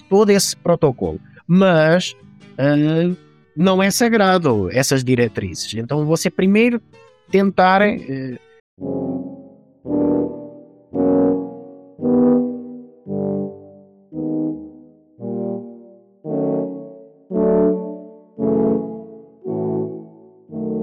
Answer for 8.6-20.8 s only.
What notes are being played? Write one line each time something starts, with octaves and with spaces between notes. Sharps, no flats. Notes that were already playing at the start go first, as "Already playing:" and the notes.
F#2 C#3 E3 G#3 C4
E2 B2 G3 A#3 D4
E2 B2 F#3 A#3 C#4
G2 D#3 G3 B3
G2 D3 G3
D#2 D#3 G#3 B3 D#4
A#2 G3 A#3
D#3 F#3 A3 C#4
F#3 A3 D4
F#2 C#3 E3 A3
A2 E3 A3 C#4 F#4
F#2 D#3 F#3 A3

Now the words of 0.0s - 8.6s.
todo esse protocolo. Mas ah, não é sagrado essas diretrizes. Então você primeiro tentar eh,